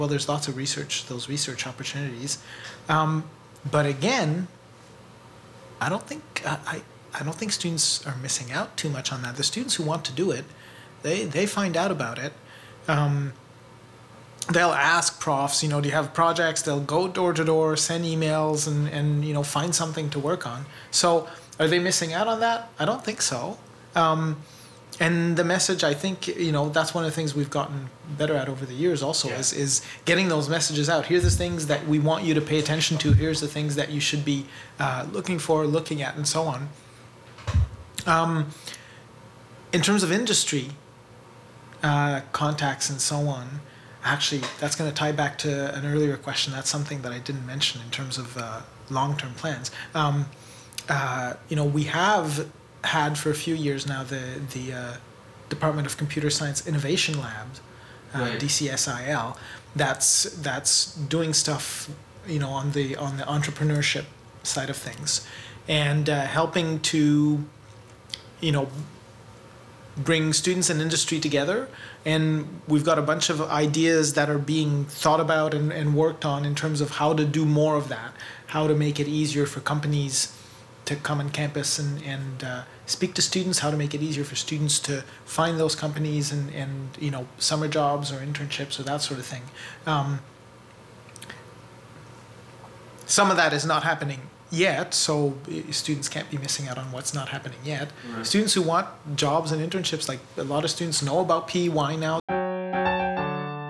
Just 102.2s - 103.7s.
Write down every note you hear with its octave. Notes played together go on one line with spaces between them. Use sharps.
F#3 G5
F#3 G5
A5
G5
D3 A5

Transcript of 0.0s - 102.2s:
Well, there's lots of research, those research opportunities. Um, but again, I don't think I, I I don't think students are missing out too much on that. The students who want to do it, they they find out about it. Um, they'll ask profs, you know, do you have projects? They'll go door to door, send emails, and and you know find something to work on. So are they missing out on that? I don't think so. Um, and the message, I think, you know, that's one of the things we've gotten better at over the years. Also, Yeah. is is getting those messages out. Here's the things that we want you to pay attention to. Here's the things that you should be uh, looking for, looking at, and so on. Um, in terms of industry uh, contacts and so on, actually, that's going to tie back to an earlier question. That's something that I didn't mention in terms of uh, long-term plans. Um, uh, you know, we have had for a few years now the the uh, Department of Computer Science Innovation Lab, uh, Right. DCSIL. That's that's doing stuff, you know, on the on the entrepreneurship side of things, and uh, helping to, you know, bring students and industry together. And we've got a bunch of ideas that are being thought about and, and worked on in terms of how to do more of that, how to make it easier for companies to come on campus and, and uh, speak to students, how to make it easier for students to find those companies and, and you know, summer jobs or internships or that sort of thing. Um, some of that is not happening yet, so uh, students can't be missing out on what's not happening yet. Right. Students who want jobs and internships, like a lot of students know about PEY now,